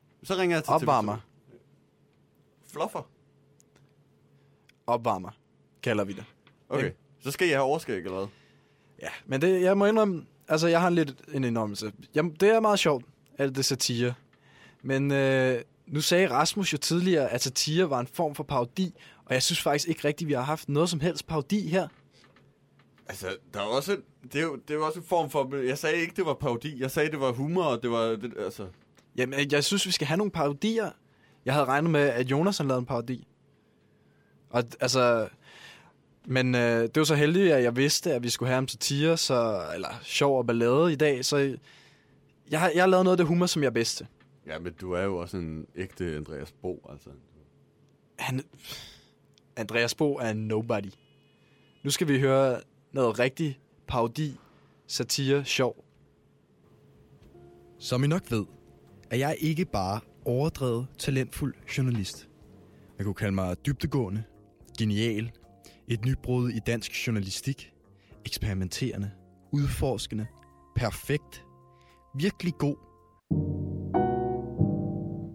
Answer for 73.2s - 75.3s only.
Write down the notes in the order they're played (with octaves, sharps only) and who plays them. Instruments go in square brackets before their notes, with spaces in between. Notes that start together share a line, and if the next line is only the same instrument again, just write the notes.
[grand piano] F#1 F#2 D3
C#2 B2 F#4 F#5
A1 G2 D3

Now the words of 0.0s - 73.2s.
Så ringer jeg til Opvarmer. TV2. Fluffer. Opvarmer, kalder vi det. Okay. Ikke? Så skal I have overskæg eller hvad? Ja, men det, jeg må indrømme, altså jeg har lidt en indrømmelse. Jamen, det er meget sjovt, alt det satire. Men øh, nu sagde Rasmus jo tidligere, at satire var en form for parodi, og jeg synes faktisk ikke rigtigt, vi har haft noget som helst parodi her. Altså, der er også det, er jo, det er jo også en form for... Jeg sagde ikke, det var parodi. Jeg sagde, det var humor, og det var... Det, altså, Jamen, jeg synes, vi skal have nogle parodier. Jeg havde regnet med, at Jonas havde lavet en parodi. Og altså... Men øh, det var så heldigt, at jeg vidste, at vi skulle have ham satire, så, eller sjov og ballade i dag, så jeg, har- jeg har lavet noget af det humor, som jeg bedst til. ja, men du er jo også en ægte Andreas Bo, altså. Han, Andreas Bo er nobody. Nu skal vi høre noget rigtig parodi, satire, sjov. Som I nok ved, er jeg ikke bare overdrevet talentfuld journalist. Man kunne kalde mig dybtegående, genial, et nybrud i dansk journalistik, eksperimenterende, udforskende, perfekt, virkelig god,